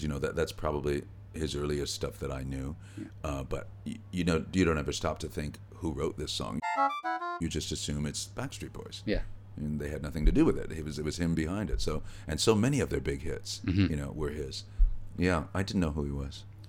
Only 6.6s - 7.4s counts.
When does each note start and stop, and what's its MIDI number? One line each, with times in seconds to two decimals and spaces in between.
6.63 6.75 77
6.63 6.75 81
6.63 6.75 82
6.76 6.87 61
6.76 6.87 76
6.89 6.99 86
7.04 7.16 64
7.04 7.16 78
7.20 7.37 65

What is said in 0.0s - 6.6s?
You know that that's probably his earliest stuff that I knew. Uh, but y- you know, you don't ever stop to think who wrote this song.